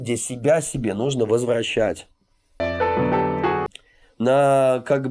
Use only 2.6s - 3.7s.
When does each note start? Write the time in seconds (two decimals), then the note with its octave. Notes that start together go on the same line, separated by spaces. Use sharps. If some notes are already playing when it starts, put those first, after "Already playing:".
Already playing: F2 D5 E5
2.80 A4 B4
2.97 D3 F#3 B3
3.11 G4 A4
3.43 F#4 G#4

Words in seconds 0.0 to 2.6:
где себя себе нужно возвращать.